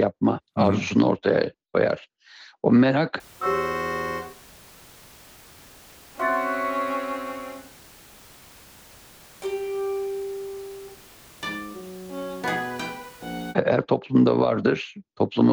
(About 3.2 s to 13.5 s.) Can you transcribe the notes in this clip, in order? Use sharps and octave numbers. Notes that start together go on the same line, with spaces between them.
E2 F#4 G4 C5 C#5 E6
C4 C#4 F#4 E5 F#5 C6 A6
G4 G5
G#2 D5
F#3
C#4
B2 B3 G#4 B4
G5
A#1 F#5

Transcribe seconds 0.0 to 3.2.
yapma arzusunu ortaya koyar. O merak